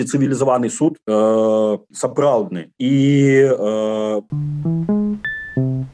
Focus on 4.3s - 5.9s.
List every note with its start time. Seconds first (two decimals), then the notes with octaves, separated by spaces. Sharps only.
4.32 D3
4.65 E3
4.89 G#3
5.25 A6
5.57 C3